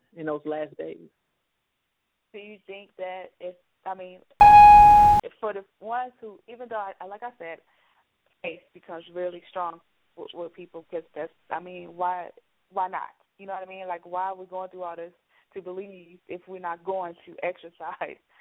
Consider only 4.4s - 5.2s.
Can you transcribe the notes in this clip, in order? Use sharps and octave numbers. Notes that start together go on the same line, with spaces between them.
G#5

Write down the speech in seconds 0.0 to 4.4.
in those last days. Do you think that if I mean